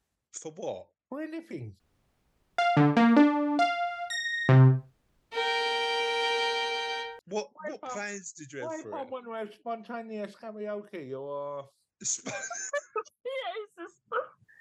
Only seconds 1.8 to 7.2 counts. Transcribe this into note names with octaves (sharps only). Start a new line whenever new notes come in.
F5
D3
A#3
D4
F5
A#6
C3
A#4 G5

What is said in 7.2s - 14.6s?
What What what if plans did you have if for I it? want to have spontaneous karaoke or Sp- Yeah, it's